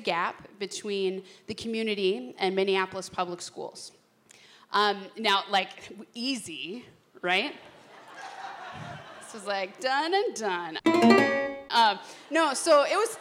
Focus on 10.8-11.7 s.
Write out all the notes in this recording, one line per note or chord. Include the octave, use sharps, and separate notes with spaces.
E4
F4
A#3
G4
C#4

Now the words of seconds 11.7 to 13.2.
Um, no, so it was,